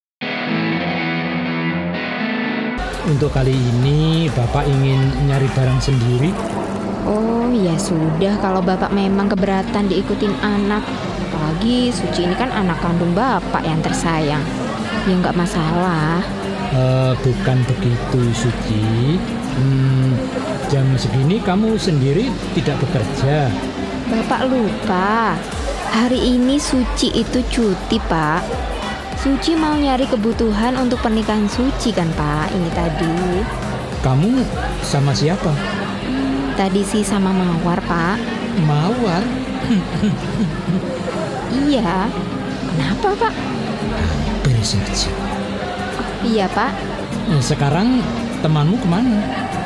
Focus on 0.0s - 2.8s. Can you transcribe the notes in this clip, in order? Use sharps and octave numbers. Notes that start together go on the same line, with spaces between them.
G#3 B3
E3 A3
F2 B3
C4
B3
E3
F2
E3
F2
G#3 B3
A3
D3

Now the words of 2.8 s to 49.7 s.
Untuk kali ini Bapak ingin nyari barang sendiri. Oh ya sudah kalau bapak memang keberatan diikutin anak Apalagi Suci ini kan anak kandung bapak yang tersayang Ya nggak masalah Eh, bukan begitu, Suci. Hmm, jam segini kamu sendiri tidak bekerja. Bapak lupa Hari ini Suci itu cuti pak Suci mau nyari kebutuhan untuk pernikahan Suci kan pak Ini tadi Kamu sama siapa? Tadi sih sama Mawar pak Mawar. Iya Kenapa pak? Hampir saja. Iya pak Eh, Sekarang temanmu ke mana?